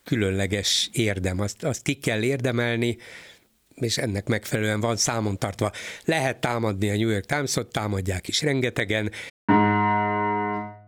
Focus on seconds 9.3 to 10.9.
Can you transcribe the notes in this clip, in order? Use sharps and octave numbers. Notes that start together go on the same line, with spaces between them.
G#2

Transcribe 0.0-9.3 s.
különleges érdem, azt, azt ki kell érdemelni, és ennek megfelelően van számon tartva. Lehet támadni a New York Times-ot, támadják is rengetegen,